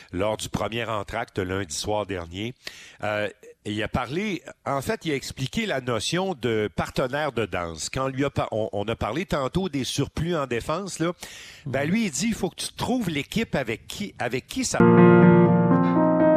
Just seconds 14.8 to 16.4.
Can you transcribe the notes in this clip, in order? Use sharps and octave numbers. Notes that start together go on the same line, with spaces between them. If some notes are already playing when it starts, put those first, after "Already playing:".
Already playing: A#2 F3 A#3
F3
F3
F3
C4
D#4
D#4